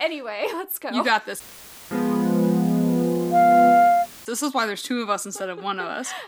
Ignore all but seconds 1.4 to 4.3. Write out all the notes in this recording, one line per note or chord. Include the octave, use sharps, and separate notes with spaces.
F3 G#3 B3
F5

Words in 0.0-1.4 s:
Anyway, let's go. You got this.